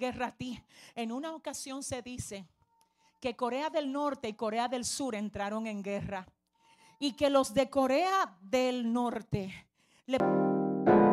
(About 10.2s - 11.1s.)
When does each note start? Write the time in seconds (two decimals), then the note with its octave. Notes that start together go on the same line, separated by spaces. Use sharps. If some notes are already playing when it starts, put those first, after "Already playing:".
Already playing: D#3 G3 C4 F4
10.86 D3 F3 G#3 B3